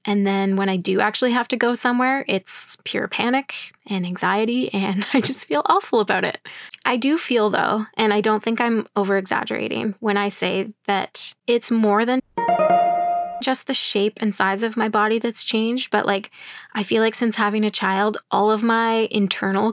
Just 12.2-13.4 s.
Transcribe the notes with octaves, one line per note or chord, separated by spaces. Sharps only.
A#4
F5
D#5
F5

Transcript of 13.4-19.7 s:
just the shape and size of my body that's changed, but like I feel like since having a child, all of my internal